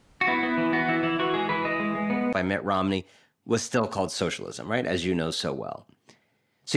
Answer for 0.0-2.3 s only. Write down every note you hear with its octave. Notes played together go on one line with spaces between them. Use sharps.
F#4
B3 E4
B3
E3
B3 F#4
E3 E4
E3 E4
E3 F#4
G#3 G#4
E3 B4
E3 D#5
G#3
G#3
B3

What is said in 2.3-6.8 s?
by Mitt Romney, was still called socialism, right? As you know so well. So